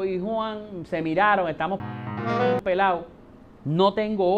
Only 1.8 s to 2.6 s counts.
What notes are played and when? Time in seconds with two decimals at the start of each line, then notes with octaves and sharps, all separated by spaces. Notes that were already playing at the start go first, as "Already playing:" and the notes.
Already playing: G#2 B2
2.07 G#2
2.17 A#2
2.26 G#3 A#3
2.39 F#3 B3